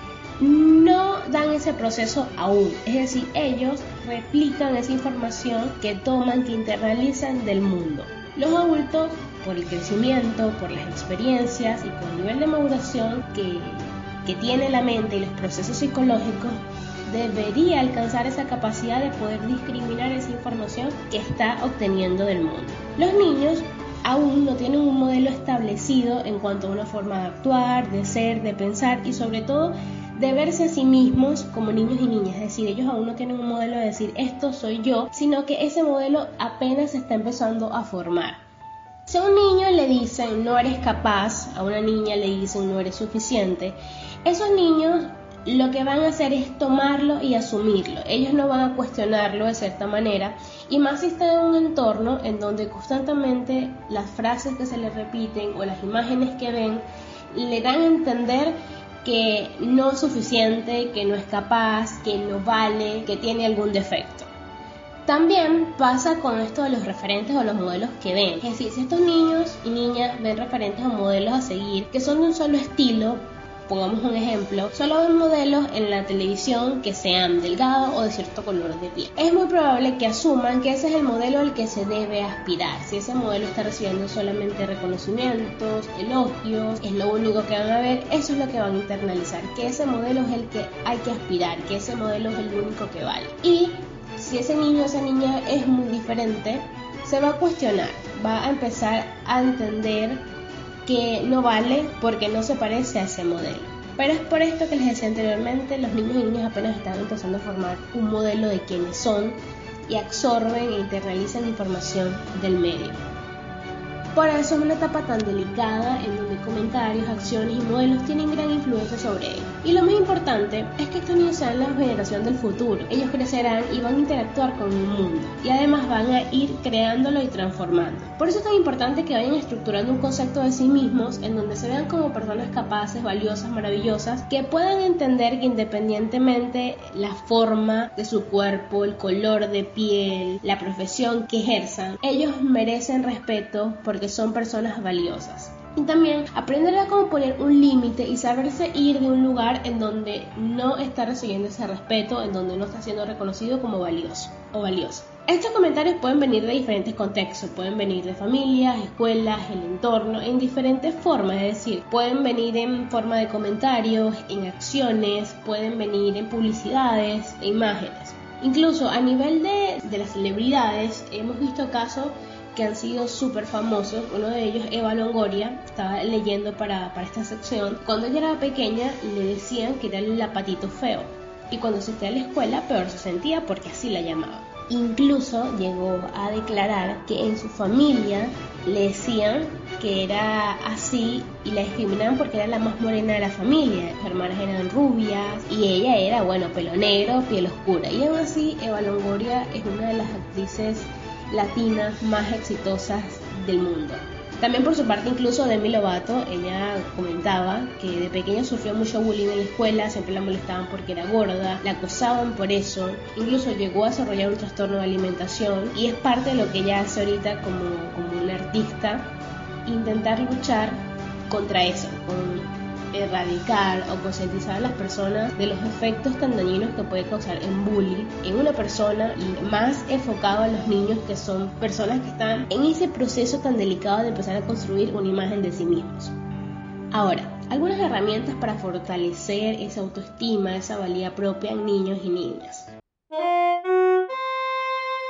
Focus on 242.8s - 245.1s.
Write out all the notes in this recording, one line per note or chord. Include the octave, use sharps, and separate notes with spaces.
D#4
F4
F#4
C5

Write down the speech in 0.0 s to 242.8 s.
no dan ese proceso aún, es decir, ellos replican esa información que toman, que internalizan del mundo. Los adultos por el crecimiento, por las experiencias y por el nivel de maduración que, tiene la mente y los procesos psicológicos, debería alcanzar esa capacidad de poder discriminar esa información que está obteniendo del mundo. Los niños aún no tienen un modelo establecido en cuanto a una forma de actuar, de ser, de pensar y sobre todo de verse a sí mismos como niños y niñas, es decir, ellos aún no tienen un modelo de decir esto soy yo, sino que ese modelo apenas se está empezando a formar. Si a un niño le dicen no eres capaz, a una niña le dicen no eres suficiente, esos niños lo que van a hacer es tomarlo y asumirlo. Ellos no van a cuestionarlo de cierta manera y más si está en un entorno en donde constantemente las frases que se le repiten o las imágenes que ven le dan a entender que no es suficiente, que no es capaz, que no vale, que tiene algún defecto. También pasa con esto de los referentes o los modelos que ven. Es decir, si estos niños y niñas ven referentes o modelos a seguir que son de un solo estilo, pongamos un ejemplo, solo ven modelos en la televisión que sean delgados o de cierto color de piel. Es muy probable que asuman que ese es el modelo al que se debe aspirar. Si ese modelo está recibiendo solamente reconocimientos, elogios, es lo único que van a ver, eso es lo que van a internalizar, que ese modelo es el que hay que aspirar, que ese modelo es el único que vale. Y si ese niño o esa niña es muy diferente, se va a cuestionar, va a empezar a entender que no vale porque no se parece a ese modelo. Pero es por esto que les decía anteriormente, los niños y niñas apenas están empezando a formar un modelo de quienes son y absorben e internalizan información del medio. Por eso es una etapa tan delicada en donde comentarios, acciones y modelos tienen gran influencia sobre ellos. Y lo más importante es que estos niños sean la generación del futuro. Ellos crecerán y van a interactuar con el mundo. Y además van a ir creándolo y transformando. Por eso es tan importante que vayan estructurando un concepto de sí mismos en donde se vean como personas capaces, valiosas, maravillosas, que puedan entender que independientemente la forma de su cuerpo, el color de piel, la profesión que ejerzan, ellos merecen respeto porque que son personas valiosas. Y también aprender a cómo poner un límite y saberse ir de un lugar en donde no está recibiendo ese respeto, en donde no está siendo reconocido como valioso o valiosa. Estos comentarios pueden venir de diferentes contextos, pueden venir de familias, escuelas, el entorno, en diferentes formas, es decir, pueden venir en forma de comentarios, en acciones, pueden venir en publicidades, e imágenes. Incluso a nivel de, de las celebridades hemos visto casos que han sido súper famosos. Uno de ellos, Eva Longoria, estaba leyendo para, para esta sección. Cuando ella era pequeña le decían que era el lapatito feo. Y cuando se fue a la escuela peor se sentía porque así la llamaban. Incluso llegó a declarar que en su familia le decían que era así y la discriminaban porque era la más morena de la familia. Sus hermanas eran rubias y ella era, bueno, pelo negro, piel oscura. Y aún así, Eva Longoria es una de las actrices latinas más exitosas del mundo. También por su parte incluso Demi Lovato, ella comentaba que de pequeña sufrió mucho bullying en la escuela, siempre la molestaban porque era gorda, la acosaban por eso, incluso llegó a desarrollar un trastorno de alimentación y es parte de lo que ella hace ahorita como, como una artista, intentar luchar contra eso, erradicar o concientizar a las personas de los efectos tan dañinos que puede causar en bullying en una persona y más enfocado a los niños que son personas que están en ese proceso tan delicado de empezar a construir una imagen de sí mismos. Ahora, algunas herramientas para fortalecer esa autoestima, esa valía propia en niños y niñas.